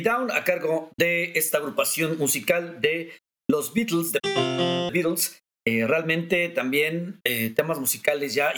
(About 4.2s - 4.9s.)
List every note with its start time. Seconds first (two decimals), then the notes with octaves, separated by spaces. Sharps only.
4.24 G4
4.36 C3 F4
4.58 F3